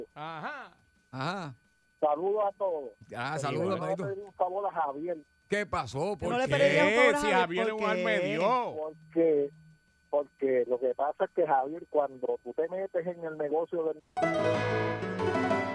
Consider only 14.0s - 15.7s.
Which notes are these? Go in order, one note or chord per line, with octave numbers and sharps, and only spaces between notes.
F#5
E3 E5
D#5
A2
B4
A1
A3
A3
F#3
G2 A4
F#4
C4 E5
F#5
G3 E5